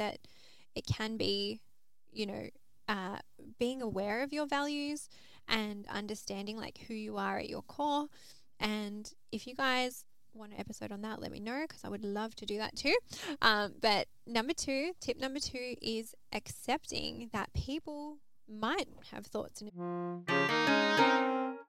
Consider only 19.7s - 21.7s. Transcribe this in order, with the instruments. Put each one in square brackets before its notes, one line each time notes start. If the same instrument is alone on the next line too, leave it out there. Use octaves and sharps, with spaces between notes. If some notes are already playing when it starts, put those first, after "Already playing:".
[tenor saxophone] F3
[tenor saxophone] C#3 [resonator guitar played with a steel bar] F3 [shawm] G4
[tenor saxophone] D#3 [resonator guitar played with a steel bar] A#3 [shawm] D#4
[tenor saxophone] G#3 [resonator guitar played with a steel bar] C#4
[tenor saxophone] C4 [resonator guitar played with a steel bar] C#4 A#4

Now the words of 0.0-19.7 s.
it. It can be, you know, uh, being aware of your values and understanding like who you are at your core. And if you guys want an episode on that, let me know because I would love to do that too. Um, but number two, tip number two is accepting that people might have thoughts and